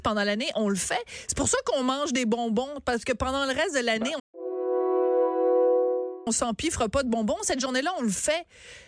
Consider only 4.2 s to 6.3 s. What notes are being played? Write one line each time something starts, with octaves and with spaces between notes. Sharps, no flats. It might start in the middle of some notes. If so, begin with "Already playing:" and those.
E4 F#4 B4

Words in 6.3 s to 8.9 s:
on s'empiffre pas de bonbons. Cette journée-là, on le fait.